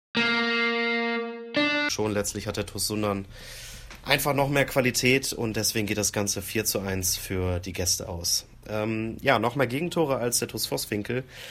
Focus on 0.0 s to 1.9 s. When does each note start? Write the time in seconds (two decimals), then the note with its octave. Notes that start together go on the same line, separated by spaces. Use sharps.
0.17 A#3
1.57 D4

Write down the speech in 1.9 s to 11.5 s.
schon, letztlich hat der TuS Sundern einfach noch mehr Qualität und deswegen geht das Ganze 4 zu 1 für die Gäste aus. Ähm, ja, noch mehr Gegentore als der TuS Vosswinkel